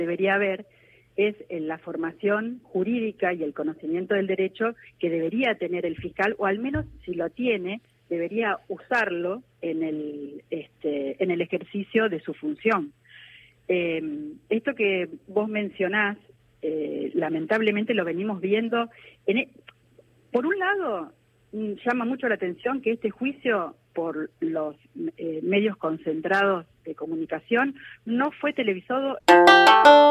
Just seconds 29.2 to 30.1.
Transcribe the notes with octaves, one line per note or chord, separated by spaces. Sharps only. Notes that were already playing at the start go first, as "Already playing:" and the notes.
F3
G4
A3
D4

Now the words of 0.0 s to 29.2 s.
debería haber es la formación jurídica y el conocimiento del derecho que debería tener el fiscal, o al menos si lo tiene, debería usarlo en el, este, en el ejercicio de su función. Eh, esto que vos mencionás, eh, lamentablemente lo venimos viendo. En, e, por un lado, mm, llama mucho la atención que este juicio por los eh, medios concentrados de comunicación no fue televisado